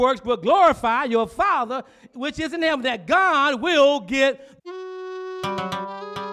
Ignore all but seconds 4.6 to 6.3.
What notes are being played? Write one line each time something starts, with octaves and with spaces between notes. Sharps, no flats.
F4
F#4
G3
F#3
G3
G4
G#4
G3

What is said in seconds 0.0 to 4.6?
works will glorify your Father which is in heaven, that God will get